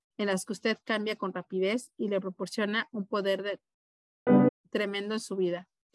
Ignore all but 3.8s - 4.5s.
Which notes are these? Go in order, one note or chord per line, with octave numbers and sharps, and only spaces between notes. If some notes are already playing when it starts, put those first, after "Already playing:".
C#3 G3 B3 D4 B4